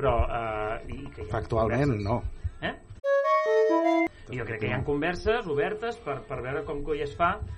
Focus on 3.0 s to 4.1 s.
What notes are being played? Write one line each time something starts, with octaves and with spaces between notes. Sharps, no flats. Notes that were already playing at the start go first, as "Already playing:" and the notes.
C#5
D#5 C#6
A4
E4
F5